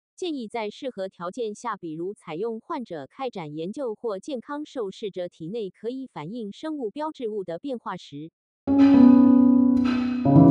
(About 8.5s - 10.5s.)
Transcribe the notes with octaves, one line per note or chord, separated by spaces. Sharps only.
C#4
B3
C#3
E3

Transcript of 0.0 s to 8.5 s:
建议在适合条件下，比如采用患者开展研究或健康受试者体内可以反映生物标志物的变化时，